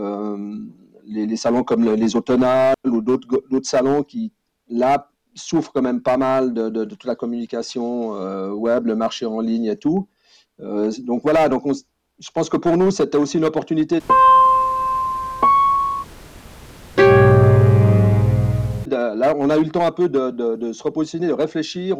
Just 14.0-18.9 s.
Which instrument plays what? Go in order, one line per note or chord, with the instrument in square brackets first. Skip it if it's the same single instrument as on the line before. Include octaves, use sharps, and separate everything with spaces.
[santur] C5
C#6
[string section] B1 G#2 [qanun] G4 C#5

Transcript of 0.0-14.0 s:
les, les, salons comme les automnales ou d'autres salons qui, là, souffrent quand même pas mal de, de, de toute la communication web, le marché en ligne et tout. donc voilà, donc on, je pense que pour nous, c'était aussi une opportunité.